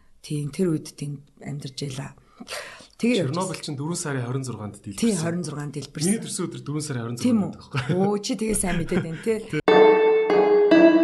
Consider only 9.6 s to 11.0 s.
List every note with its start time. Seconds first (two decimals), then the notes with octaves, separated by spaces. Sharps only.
9.68 A4
10.30 G#4
10.71 E4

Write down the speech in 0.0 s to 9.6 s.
Тийм тэр үед тэнд амьдарч ялаа. Тэгээ Чернобыль чинь 4 сарын 26-нд дэлбэрсэн. Тийм 26-нд дэлбэрсэн. Миний төрсөн өдөр 4 сарын 26-нд байхгүй. Өө чи тэгээ сайн мэдээд байна те.